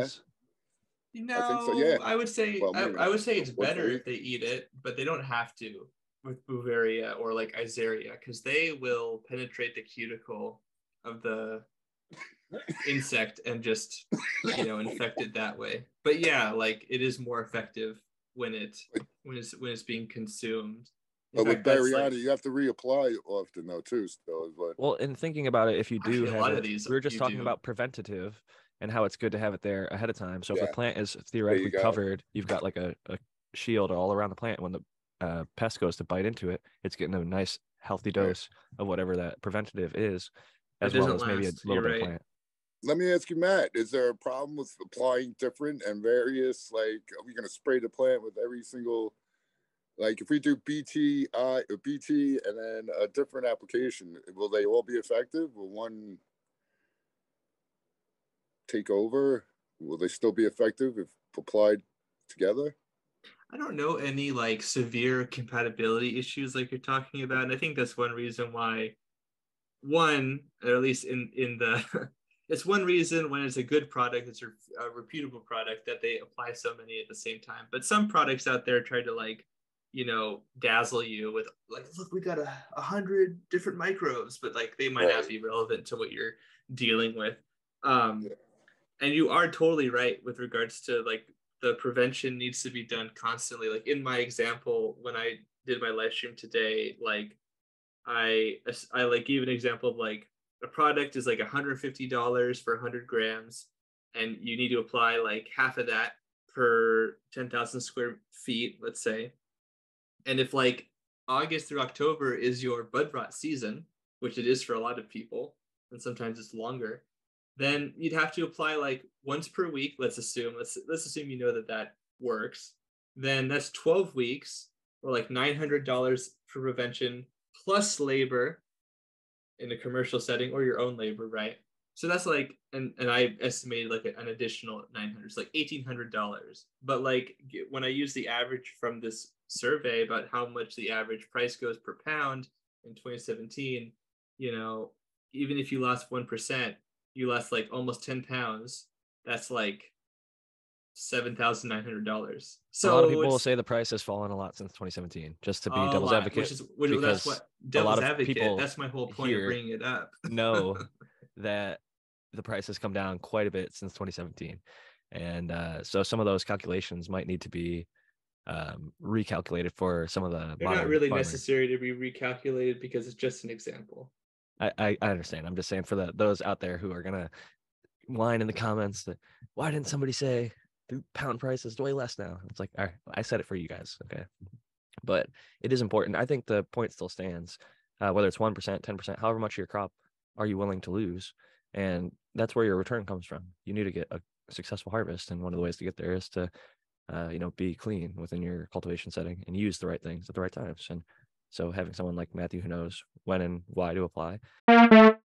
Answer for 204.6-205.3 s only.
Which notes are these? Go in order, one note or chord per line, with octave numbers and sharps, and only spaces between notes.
A#3
A3